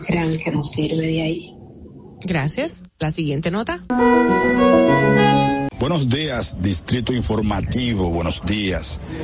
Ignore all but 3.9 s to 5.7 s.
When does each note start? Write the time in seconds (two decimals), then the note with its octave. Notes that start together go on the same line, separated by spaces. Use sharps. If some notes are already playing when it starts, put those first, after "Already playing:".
Already playing: B3
3.99 A#4 B4
4.13 E4
4.28 F#3 B4
4.43 B3
4.58 A#4 C#5
4.73 E4
4.88 C#3 B4
5.03 G#3
5.17 C#3 G#4
5.32 C#4
5.47 C#3